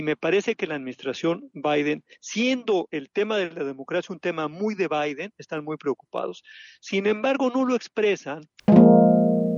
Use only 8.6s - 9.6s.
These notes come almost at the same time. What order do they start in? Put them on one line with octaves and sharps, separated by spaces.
G#3 F3 A#3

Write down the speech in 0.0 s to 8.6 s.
me parece que la administración Biden, siendo el tema de la democracia un tema muy de Biden, están muy preocupados. Sin embargo, no lo expresan